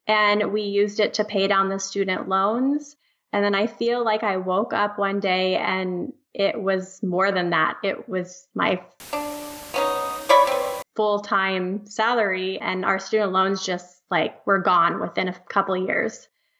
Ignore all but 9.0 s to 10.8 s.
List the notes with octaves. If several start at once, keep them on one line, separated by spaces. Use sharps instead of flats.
D4
B3 C#4 D#4
C#5 D5 B5 C#6
C4 B4